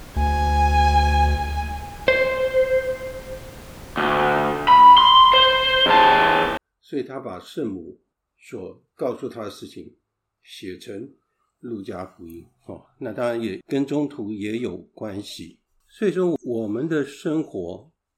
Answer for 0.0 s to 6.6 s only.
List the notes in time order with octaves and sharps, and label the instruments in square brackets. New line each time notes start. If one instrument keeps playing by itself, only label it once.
[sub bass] D2 [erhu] G#5
[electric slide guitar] C5
[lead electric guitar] D2
B5
C6
C5
E2 A5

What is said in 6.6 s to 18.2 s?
所以他把圣母所告诉他的事情写成路加福音。哦，那当然也跟中途也有关系。所以说，我们的生活